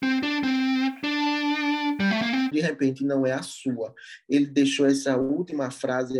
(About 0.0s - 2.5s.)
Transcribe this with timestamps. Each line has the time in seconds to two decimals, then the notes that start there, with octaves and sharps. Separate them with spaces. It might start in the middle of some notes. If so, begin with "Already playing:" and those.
0.03 C4
0.23 D4
0.43 C4
1.04 D4
2.00 G3
2.11 A3
2.22 A#3
2.33 C4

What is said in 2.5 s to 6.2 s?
de repente, não é a sua. Ele deixou essa última frase